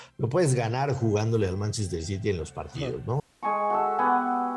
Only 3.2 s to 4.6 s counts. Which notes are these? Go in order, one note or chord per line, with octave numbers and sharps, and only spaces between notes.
G#3 G#5 A#5 C#6
F#4 A4 E5
B3 G4 F#5 G#5